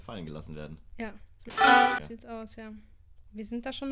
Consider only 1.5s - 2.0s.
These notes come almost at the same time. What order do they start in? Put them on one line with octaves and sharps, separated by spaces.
A4 G4 C#4 B3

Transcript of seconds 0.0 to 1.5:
fallen gelassen werden. Ja, so